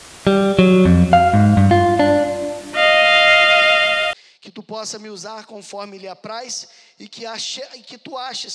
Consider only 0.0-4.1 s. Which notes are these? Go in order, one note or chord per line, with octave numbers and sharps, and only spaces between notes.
G3
F#3
F2
F5
G#2
G2
F4
D4
D#5 F5